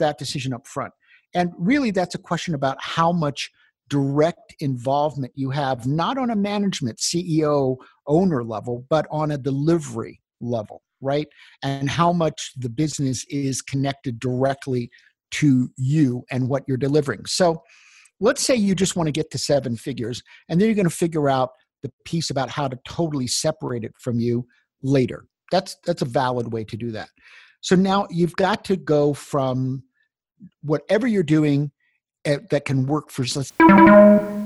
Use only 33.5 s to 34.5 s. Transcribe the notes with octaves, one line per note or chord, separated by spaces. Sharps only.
E4
G3
E4
G#3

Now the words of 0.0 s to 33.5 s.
that decision up front and really that's a question about how much direct involvement you have not on a management ceo owner level but on a delivery level right and how much the business is connected directly to you and what you're delivering so let's say you just want to get to seven figures and then you're going to figure out the piece about how to totally separate it from you later. That's that's a valid way to do that. So now you've got to go from whatever you're doing eh, that can work for let's